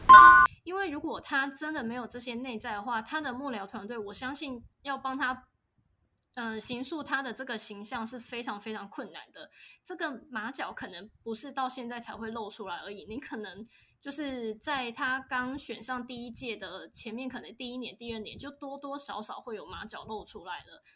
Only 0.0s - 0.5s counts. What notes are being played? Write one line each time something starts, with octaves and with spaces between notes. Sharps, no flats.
C6 D6 F#6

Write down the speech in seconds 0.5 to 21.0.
因为如果他真的没有这些内在的话，他的幕僚团队，我相信要帮他。嗯，刑诉他的这个形象是非常非常困难的。这个马脚可能不是到现在才会露出来而已，你可能就是在他刚选上第一届的前面，可能第一年、第二年就多多少少会有马脚露出来了。